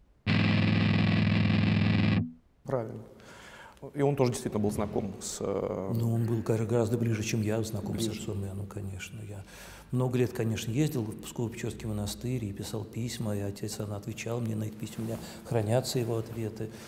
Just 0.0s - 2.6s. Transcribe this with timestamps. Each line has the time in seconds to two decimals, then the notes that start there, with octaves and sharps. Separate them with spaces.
0.27 E2 G#2